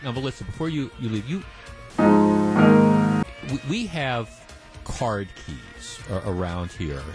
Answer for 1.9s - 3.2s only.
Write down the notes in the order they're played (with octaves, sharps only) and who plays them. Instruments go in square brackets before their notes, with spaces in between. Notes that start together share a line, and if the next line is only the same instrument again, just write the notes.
[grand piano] G#2 F3 G#3 D#4
G#2 D#3 A#3 D#4 A#4